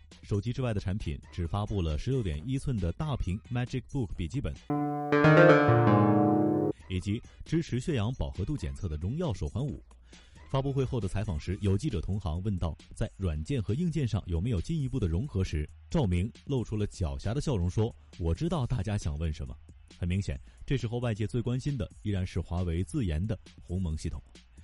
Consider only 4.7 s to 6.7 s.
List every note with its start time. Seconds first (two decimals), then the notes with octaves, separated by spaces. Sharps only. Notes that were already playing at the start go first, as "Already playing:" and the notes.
Already playing: D3
5.12 D3
5.24 D#3
5.37 F3
5.49 D3
5.68 A#2
5.87 G#2